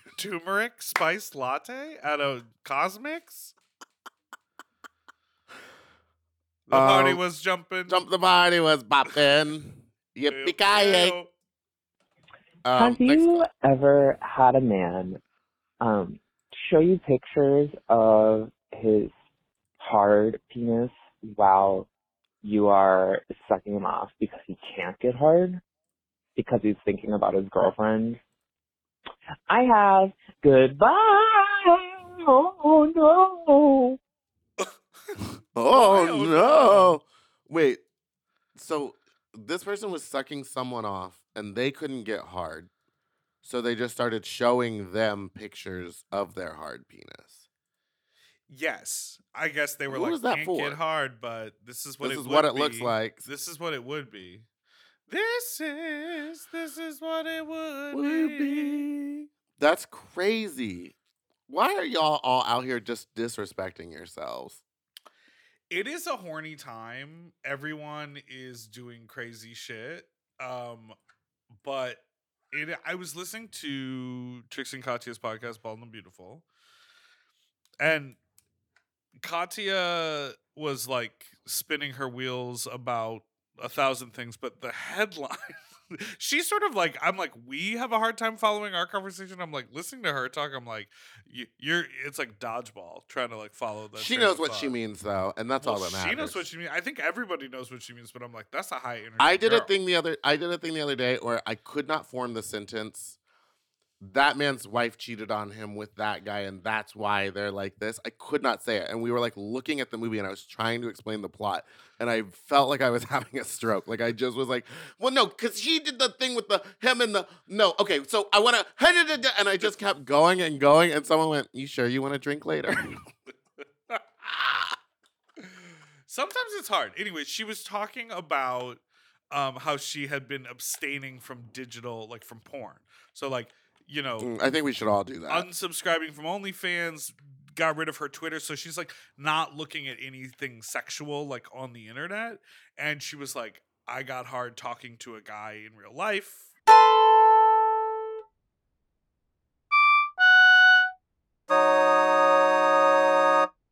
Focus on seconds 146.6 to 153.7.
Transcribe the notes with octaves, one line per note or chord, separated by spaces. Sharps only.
A4 B4 C6
D6
F#5
F#3 D#4 C#5 D#6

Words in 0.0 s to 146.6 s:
turmeric spiced latte out of CosMc's. The party Um, was jumping. Jump the party was bopping. Yippee ki Ew. Um, Have you ever had a man um, show you pictures of his hard penis while you are sucking him off because he can't get hard because he's thinking about his girlfriend? I have. Goodbye. Oh no. Oh Oh, no! Wait. So this person was sucking someone off, and they couldn't get hard, so they just started showing them pictures of their hard penis. Yes, I guess they were Who like, that can't for? get hard, but this is what This it is what it looks like. This is what it would be. This is this is what it would, Would be. be. That's crazy. Why are y'all all out here just disrespecting yourselves? It is a horny time. Everyone is doing crazy shit. Um, but it. I was listening to Trix and Katya's podcast, Bald and Beautiful, and Katya was like spinning her wheels about a thousand things, but the headline, she's sort of like, I'm like, we have a hard time following our conversation. I'm like, listening to her talk, I'm like, you, you're, it's like dodgeball trying to like follow that. She knows what she means, though, and that's Well, all that matters. She knows what she means. I think everybody knows what she means, but I'm like, that's a high energy. I did a thing the other. I did a thing the other day where I could not form the sentence. That man's wife cheated on him with that guy, and that's why they're like this. I could not say it, and we were like looking at the movie, and I was trying to explain the plot, and I felt like I was having a stroke. Like I just was like, "Well, no, because she did the thing with the him and the no." Okay, so I want to, and I just kept going and going, and someone went, "You sure you want to drink later?" Sometimes it's hard. Anyway, she was talking about um, how she had been abstaining from digital, like from porn. So, like, you know, Mm, I think we should all do that. unsubscribing from OnlyFans, got rid of her Twitter. So she's like not looking at anything sexual like on the internet. And she was like, I got hard talking to a guy in real life.